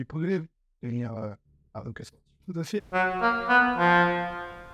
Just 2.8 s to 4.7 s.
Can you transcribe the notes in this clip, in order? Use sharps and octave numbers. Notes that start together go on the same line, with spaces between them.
F#3
A#3
B3
F3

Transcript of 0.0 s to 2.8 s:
pour devenir euh, avocat sportif? Tout à fait.